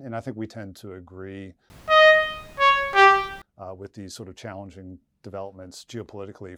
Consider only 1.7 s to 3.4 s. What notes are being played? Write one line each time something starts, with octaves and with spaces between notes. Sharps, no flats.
D#5
C#5
G4